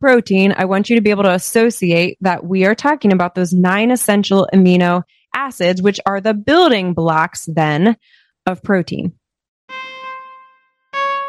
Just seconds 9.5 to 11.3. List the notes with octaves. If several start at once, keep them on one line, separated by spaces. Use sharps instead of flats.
C5
C#5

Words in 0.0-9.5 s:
protein, I want you to be able to associate that we are talking about those nine essential amino acids, which are the building blocks then of protein.